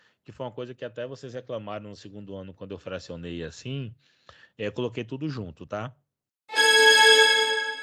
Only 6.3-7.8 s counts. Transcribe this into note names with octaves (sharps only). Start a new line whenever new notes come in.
A4 G#6